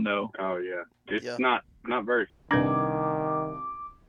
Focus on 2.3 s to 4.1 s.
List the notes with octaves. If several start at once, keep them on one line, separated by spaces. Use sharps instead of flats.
C2 D#3 D4 B4 D6 G#6 F#7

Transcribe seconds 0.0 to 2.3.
know. Oh yeah, it's Yeah. not not very